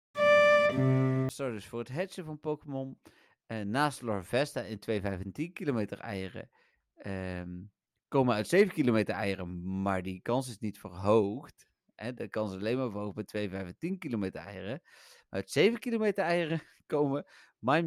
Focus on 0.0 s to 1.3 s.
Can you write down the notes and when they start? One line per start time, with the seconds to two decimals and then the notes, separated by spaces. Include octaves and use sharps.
0.19 D5
0.74 C3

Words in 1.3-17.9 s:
starters voor het hatchen van Pokémon. Eh, naast Larvesta in 2, 5 en 10 kilometer eieren. ehm, komen uit 7 kilometer eieren, maar die kans is niet verhoogd. Hè, dan kan ze alleen maar verhogen met 2, 5 en 10 kilometer eieren. Uit 7 kilometer eieren komen Mime